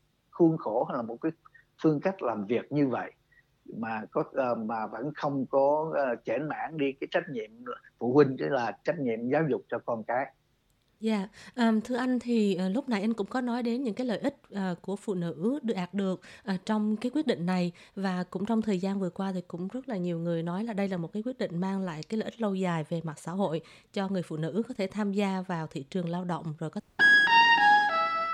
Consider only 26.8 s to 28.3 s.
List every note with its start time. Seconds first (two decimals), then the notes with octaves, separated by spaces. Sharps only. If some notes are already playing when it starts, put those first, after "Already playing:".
27.00 G#6
27.30 A#5
27.61 G#5
27.92 E5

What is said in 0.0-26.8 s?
khuôn khổ hay là một cái phương cách làm việc như vậy mà có ờ, mà vẫn không có ờ, chẽn mãn đi cái trách nhiệm phụ huynh, tức là trách nhiệm giáo dục cho con cái. Dạ, ờm, thưa anh thì, uh, lúc nãy anh cũng có nói đến những cái lợi ích, uh, của phụ nữ được đạt được, uh, trong cái quyết định này và cũng trong thời gian vừa qua thì cũng rất là nhiều người nói là đây là một cái quyết định mang lại cái lợi ích lâu dài về mặt xã hội cho người phụ nữ có thể tham gia vào thị trường lao động, rồi có